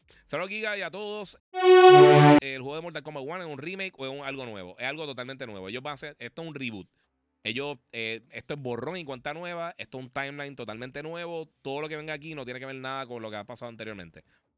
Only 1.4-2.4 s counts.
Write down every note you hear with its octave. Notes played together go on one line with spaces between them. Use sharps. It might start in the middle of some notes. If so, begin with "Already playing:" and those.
F#4
D3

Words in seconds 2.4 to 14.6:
El juego de Mortal Kombat 1 es un remake o es algo nuevo. Es algo totalmente nuevo. Ellos van a hacer. Esto es un reboot. Ellos, eh, esto es borrón y cuenta nueva. Esto es un timeline totalmente nuevo. Todo lo que venga aquí no tiene que ver nada con lo que ha pasado anteriormente.